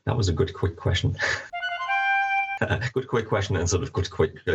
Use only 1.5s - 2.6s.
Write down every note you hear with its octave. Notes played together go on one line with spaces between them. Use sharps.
F5
F#6
F5
C6
G5